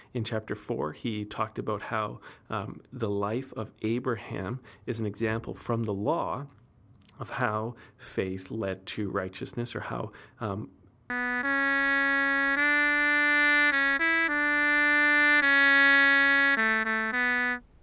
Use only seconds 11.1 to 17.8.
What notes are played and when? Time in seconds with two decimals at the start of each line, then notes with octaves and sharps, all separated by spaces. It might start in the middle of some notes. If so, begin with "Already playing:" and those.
Already playing: B3
11.43 C#4
12.57 D4
13.72 C#4
13.99 E4
14.29 D4
15.42 C#4
16.57 A3
16.85 A3
17.13 B3